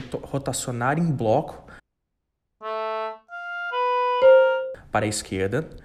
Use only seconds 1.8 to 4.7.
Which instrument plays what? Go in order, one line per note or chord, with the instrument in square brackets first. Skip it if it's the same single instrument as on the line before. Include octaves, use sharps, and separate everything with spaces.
[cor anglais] A3
F5
B4
[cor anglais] A#4 [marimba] C5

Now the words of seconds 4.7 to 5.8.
para a esquerda,